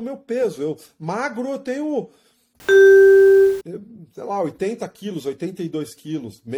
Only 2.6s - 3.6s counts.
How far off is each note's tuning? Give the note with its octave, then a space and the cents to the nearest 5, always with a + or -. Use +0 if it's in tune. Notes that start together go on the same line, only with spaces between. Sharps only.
G4 -10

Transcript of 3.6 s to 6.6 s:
sei lá, 80 quilos, 82 quilos,